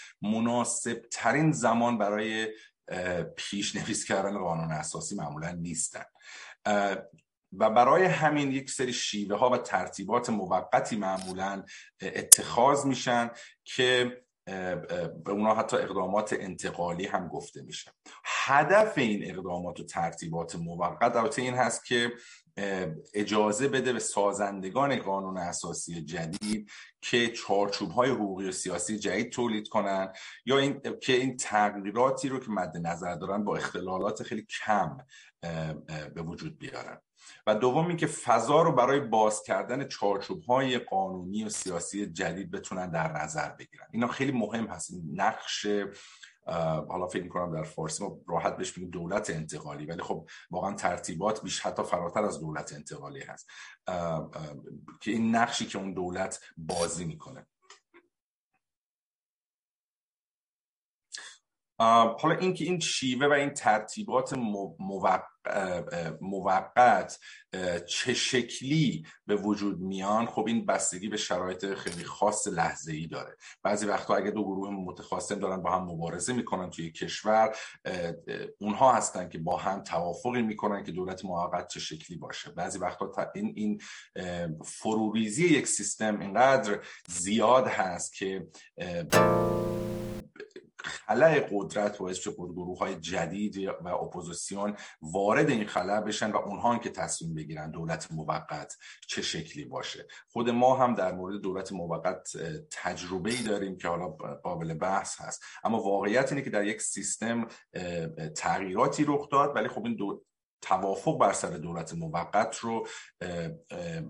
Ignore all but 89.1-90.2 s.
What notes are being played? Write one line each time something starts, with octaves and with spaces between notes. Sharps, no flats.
A#2 F3 G#3 E4 A4 D5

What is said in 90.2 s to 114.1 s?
خلع قدرت باعث شد گروه های جدید و اپوزیسیون وارد این خلع بشن و اونها که تصمیم بگیرن دولت موقت چه شکلی باشه. خود ما هم در مورد دولت موقت تجربه ای داریم که حالا قابل بحث هست. اما واقعیت اینه که در یک سیستم تغییراتی رخ داد ولی خب این دو... توافق بر سر دولت موقت رو